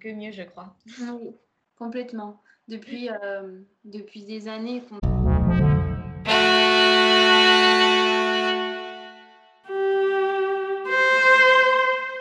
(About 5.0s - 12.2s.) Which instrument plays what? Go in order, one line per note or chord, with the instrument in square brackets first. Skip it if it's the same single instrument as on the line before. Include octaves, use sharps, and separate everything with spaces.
[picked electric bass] F1 B1
[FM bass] D2
F3
D3
[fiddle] A3 F#4
[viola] G4
C5